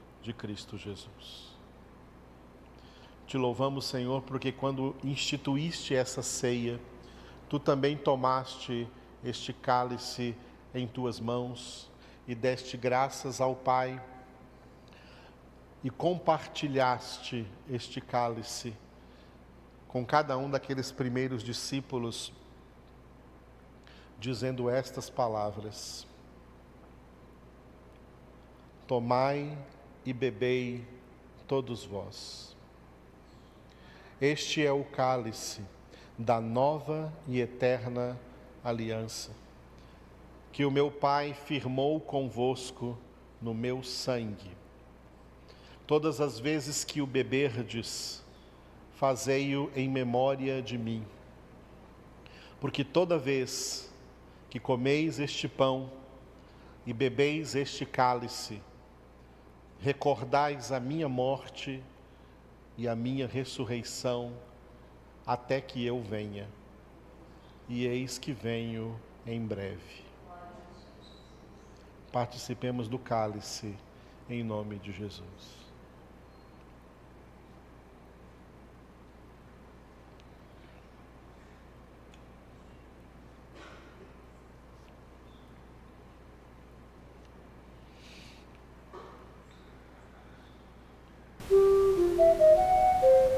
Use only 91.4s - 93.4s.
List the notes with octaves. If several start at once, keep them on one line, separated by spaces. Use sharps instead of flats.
G4
F4
E5
D#5
F#5
C5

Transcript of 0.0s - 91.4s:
de Cristo Jesus. Te louvamos, Senhor, porque quando instituíste essa ceia, tu também tomaste este cálice em tuas mãos e deste graças ao Pai e compartilhaste este cálice com cada um daqueles primeiros discípulos dizendo estas palavras: Tomai e bebei todos vós. Este é o cálice da nova e eterna aliança, que o meu Pai firmou convosco no meu sangue. Todas as vezes que o beberdes, fazei-o em memória de mim. Porque toda vez que comeis este pão e bebeis este cálice, recordais a minha morte e a minha ressurreição até que eu venha. E eis que venho em breve. Participemos do cálice em nome de Jesus.